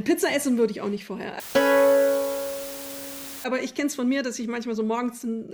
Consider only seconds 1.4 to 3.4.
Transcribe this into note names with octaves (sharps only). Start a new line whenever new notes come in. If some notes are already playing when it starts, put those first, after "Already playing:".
C#4 A4 B4 C#5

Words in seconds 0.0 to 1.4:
Pizza essen würde ich auch nicht vorher.